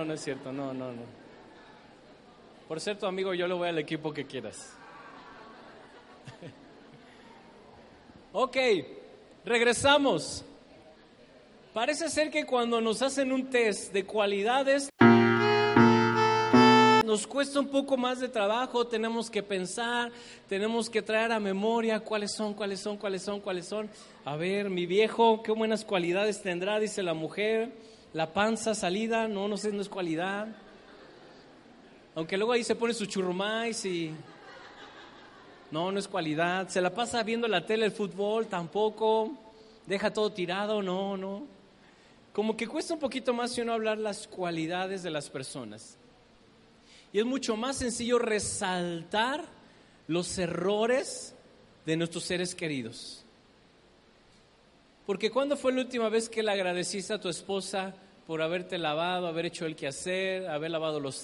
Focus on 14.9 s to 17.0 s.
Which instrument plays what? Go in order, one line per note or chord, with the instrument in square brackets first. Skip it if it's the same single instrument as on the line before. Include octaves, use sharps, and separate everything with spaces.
[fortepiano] A#2 [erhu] G4
[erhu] G#4
[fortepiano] A#2 [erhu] A4
[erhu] A4
[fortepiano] B2 [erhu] A4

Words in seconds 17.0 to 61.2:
nos cuesta un poco más de trabajo, tenemos que pensar, tenemos que traer a memoria cuáles son, cuáles son, cuáles son, cuáles son. A ver, mi viejo, qué buenas cualidades tendrá, dice la mujer. La panza salida, no, no sé, no es cualidad. Aunque luego ahí se pone su churrumais y... No, no es cualidad. Se la pasa viendo la tele, el fútbol, tampoco. Deja todo tirado, no, no como que cuesta un poquito más si uno hablar las cualidades de las personas. Y es mucho más sencillo resaltar los errores de nuestros seres queridos. Porque ¿cuándo fue la última vez que le agradeciste a tu esposa por haberte lavado, haber hecho el quehacer, haber lavado los